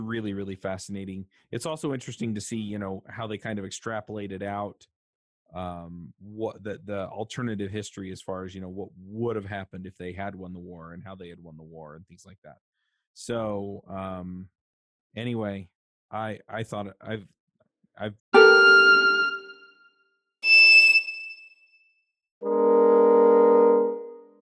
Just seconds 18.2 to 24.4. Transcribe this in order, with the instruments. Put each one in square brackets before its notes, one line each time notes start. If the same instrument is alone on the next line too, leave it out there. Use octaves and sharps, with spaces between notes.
[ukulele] G4 A4 A#4 [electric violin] F6
[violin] E7
[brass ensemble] G#3 B3 D4 A#4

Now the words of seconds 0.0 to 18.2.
really really fascinating. It's also interesting to see you know how they kind of extrapolated out um what the the alternative history as far as you know what would have happened if they had won the war and how they had won the war and things like that. So um anyway i i thought i've i've